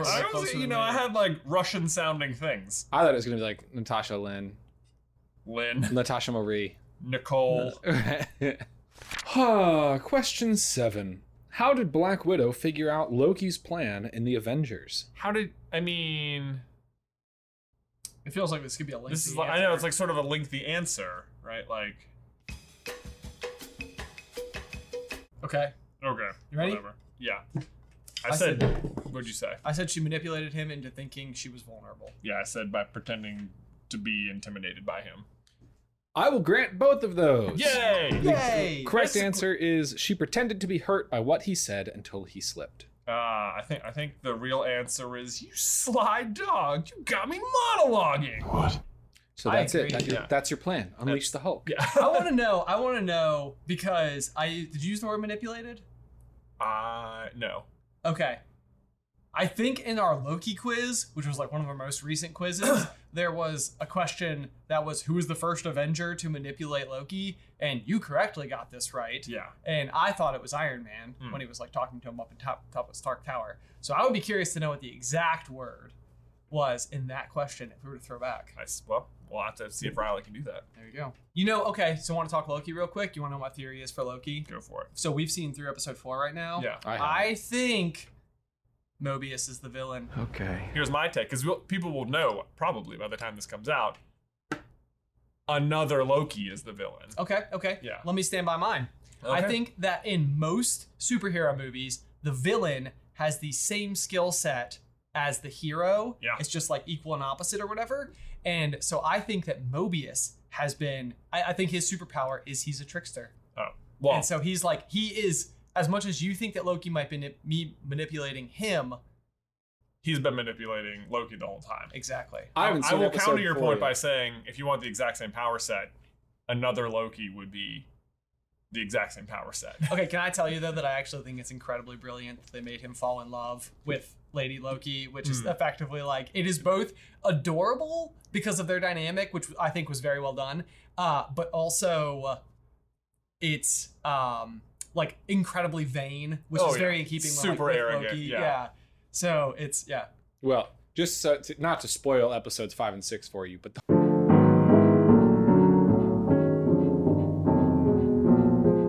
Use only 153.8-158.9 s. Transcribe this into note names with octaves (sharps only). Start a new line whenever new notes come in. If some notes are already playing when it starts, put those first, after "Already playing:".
D3 F3 A3
G#2 D#3 F#3 B3
G#2 D#3 G#3 B3 E4
A#1 A#2 F#3 A3
F#2 D3 F#3 A#3
B1 A2 F#3
F#2 D#3 G#3 C#4
F2 D3 F3 G#3 C#4
G1 G2 D#3 G3
G1 F2 C3 D#3 F#3
E2 B2 G#3
B1 A#2 F3
F3 G#3